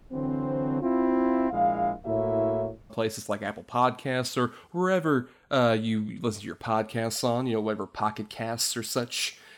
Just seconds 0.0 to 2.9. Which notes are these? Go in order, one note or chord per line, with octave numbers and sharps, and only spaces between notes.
D3 E3 F#3 C4
C4 E4 F4
A#1 G#3 E4 F5
A2 A#3 E4 F#4 C#5 E5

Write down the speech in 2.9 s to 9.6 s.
places like Apple Podcasts or wherever uh, you listen to your podcasts on, you know, whatever Pocket Casts or such